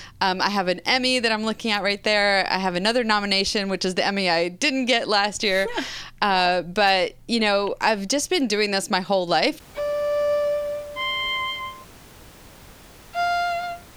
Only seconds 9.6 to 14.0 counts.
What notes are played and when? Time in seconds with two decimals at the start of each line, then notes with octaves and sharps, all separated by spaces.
9.75 D5
10.97 C6
13.14 F5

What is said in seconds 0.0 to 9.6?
Um, I have an Emmy that I'm looking at right there. I have another nomination, which is the Emmy I didn't get last year. Uh, but, you know, I've just been doing this my whole life.